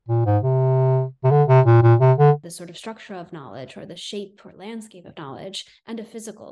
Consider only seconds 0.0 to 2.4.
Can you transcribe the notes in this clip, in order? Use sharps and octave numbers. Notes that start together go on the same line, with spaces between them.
A#2
G#2
C3
C3
D3
C3
A#2
A#2
C3
D3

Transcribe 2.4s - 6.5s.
the sort of structure of knowledge or the shape or landscape of knowledge and a physical